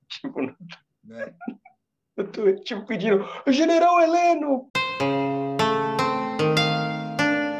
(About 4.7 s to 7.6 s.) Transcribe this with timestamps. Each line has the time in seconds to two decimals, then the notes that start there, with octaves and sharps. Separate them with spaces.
4.75 C5
5.00 C#3
5.59 A3
5.99 C4
6.39 D#3
6.57 F5
7.19 D4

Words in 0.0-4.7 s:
Tipo, é. Tipo, pedindo, General Heleno,